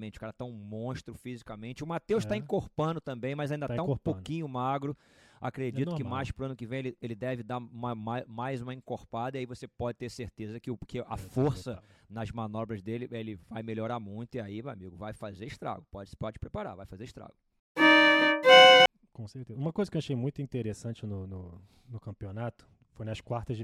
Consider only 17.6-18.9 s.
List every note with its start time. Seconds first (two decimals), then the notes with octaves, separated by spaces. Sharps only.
17.78 D#4 D5
18.45 C5 F#5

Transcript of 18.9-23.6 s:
Com certeza. Uma coisa que eu achei muito interessante no, no, no campeonato foi nas quartas de